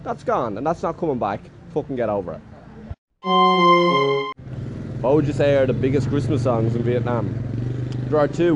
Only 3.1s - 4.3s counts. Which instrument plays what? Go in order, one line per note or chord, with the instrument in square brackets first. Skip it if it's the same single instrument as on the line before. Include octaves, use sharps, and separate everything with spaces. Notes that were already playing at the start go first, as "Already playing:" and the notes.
[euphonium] F#3 [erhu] C6
[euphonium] F3
C#3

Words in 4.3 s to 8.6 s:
What would you say are the biggest Christmas songs in Vietnam? There are two.